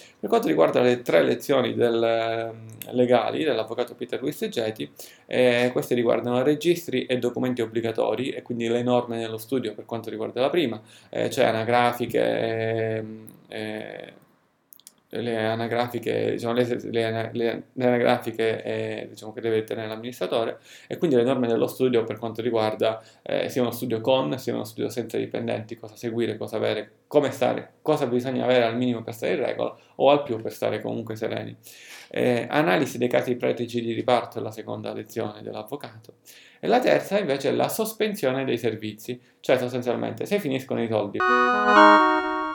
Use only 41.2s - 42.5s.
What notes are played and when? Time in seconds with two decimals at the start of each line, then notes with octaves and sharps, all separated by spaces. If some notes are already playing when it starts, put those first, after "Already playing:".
Already playing: F#4 D#6 F#6
41.29 B3
41.53 G#3
41.68 D#6
41.75 D#4 C#6 F6
41.99 F#4
42.23 D#4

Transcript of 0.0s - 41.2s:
Per quanto riguarda le tre lezioni del, ehm, legali dell'avvocato Peter Luis Geti, eh, queste riguardano registri e documenti obbligatori e quindi le norme nello studio per quanto riguarda la prima, eh, cioè anagrafiche, ehm, eh, le anagrafiche, diciamo, le, le, le, le anagrafiche eh, diciamo, che deve tenere l'amministratore e quindi le norme dello studio per quanto riguarda eh, sia uno studio con sia uno studio senza dipendenti, cosa seguire, cosa avere, come stare, cosa bisogna avere al minimo per stare in regola o al più per stare comunque sereni. Eh, analisi dei casi pratici di riparto è la seconda lezione dell'avvocato e la terza invece è la sospensione dei servizi, cioè sostanzialmente se finiscono i soldi